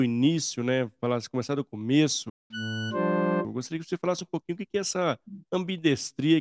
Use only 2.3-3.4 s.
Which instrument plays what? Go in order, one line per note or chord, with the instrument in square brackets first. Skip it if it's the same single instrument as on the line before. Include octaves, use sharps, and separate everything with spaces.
[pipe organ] A2 F#6
F3 G3 D4 C5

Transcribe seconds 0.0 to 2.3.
início, né, falar, começar do começo,